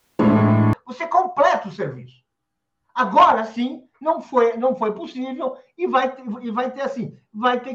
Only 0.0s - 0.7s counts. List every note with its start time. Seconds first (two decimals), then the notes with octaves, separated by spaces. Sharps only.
0.19 A2 E3 G#3 D4 E4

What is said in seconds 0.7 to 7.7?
Você completa o serviço. Agora sim, não foi, não foi possível e vai, e vai ter assim, vai ter